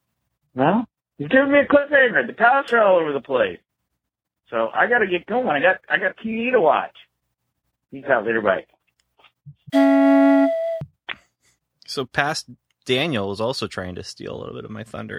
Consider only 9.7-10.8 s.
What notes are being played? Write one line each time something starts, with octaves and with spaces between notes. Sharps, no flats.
C#4 E5